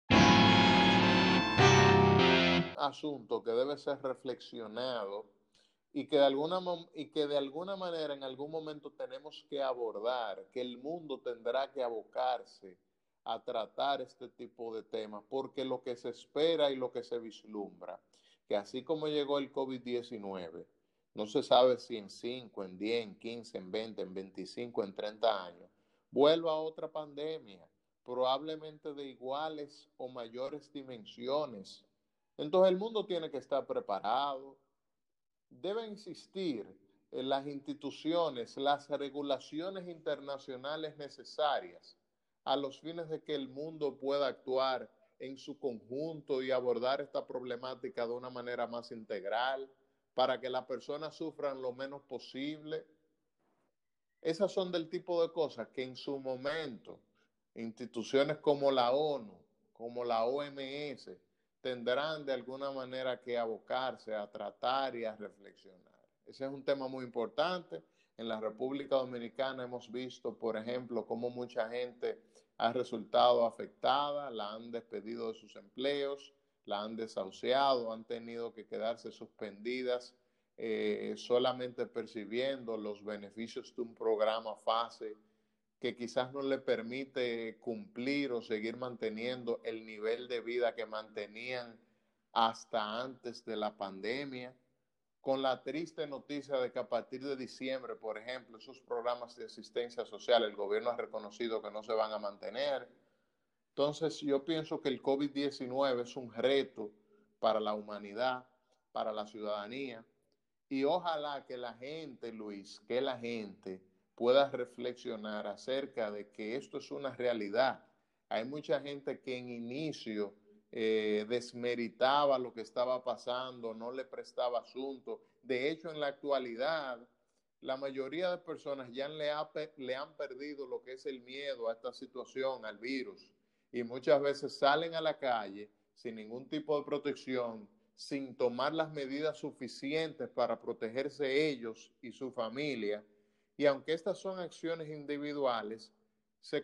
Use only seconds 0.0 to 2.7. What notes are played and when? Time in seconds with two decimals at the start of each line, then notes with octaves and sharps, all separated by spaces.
0.11 G1 A2 D#3 F3 F#3 C4 E4 G#5
1.01 C5 A5
1.58 C2 G2 A#2 F#4 G4
2.18 F3 C4 E5